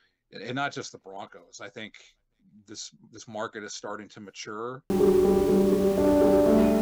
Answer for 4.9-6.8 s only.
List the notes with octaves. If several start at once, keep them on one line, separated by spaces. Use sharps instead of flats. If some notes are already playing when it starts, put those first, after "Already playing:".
Already playing: G3 D4 F#4
G3
G3
G3
G3
D4
G3
A3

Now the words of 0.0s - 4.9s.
and not just the Broncos. I think this this market is starting to mature.